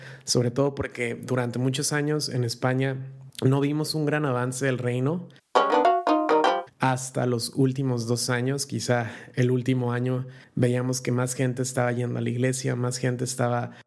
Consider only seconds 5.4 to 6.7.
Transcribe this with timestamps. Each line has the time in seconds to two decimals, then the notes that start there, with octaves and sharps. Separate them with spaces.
5.55 G3 G#3 C#4
5.70 D#3 B3 D4
5.85 F#4 F5
6.07 D#4 F4
6.29 D#3 G3 D#4
6.44 F3 G3 G4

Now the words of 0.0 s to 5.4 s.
sobre todo porque durante muchos años en España no vimos un gran avance del reino